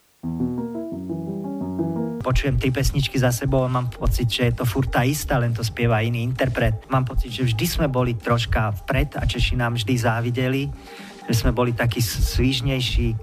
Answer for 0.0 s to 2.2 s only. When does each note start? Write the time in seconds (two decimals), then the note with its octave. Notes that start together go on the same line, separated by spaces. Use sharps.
0.23 E2
0.40 B2
0.58 A#3
0.75 E4
0.92 F#2
1.09 E3
1.27 G3
1.44 C#4
1.61 F#2
1.79 E3
1.96 A#3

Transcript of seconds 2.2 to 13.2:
počujem tri pesničky za sebou, mám pocit, že je to furt tá istá, len to spieva iný interpret. Mám pocit, že vždy sme boli troška vpred a Češi nám vždy závideli sme boli takí svížnejší.